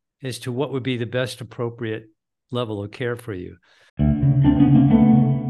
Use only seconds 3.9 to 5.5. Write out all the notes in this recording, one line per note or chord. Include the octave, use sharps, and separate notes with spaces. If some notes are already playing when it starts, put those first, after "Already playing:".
D2
C#3
D2 C4 D4
B3 C#4
C#3
A#3 C4
D2 A3 B3
C#3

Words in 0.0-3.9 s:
as to what would be the best appropriate level of care for you.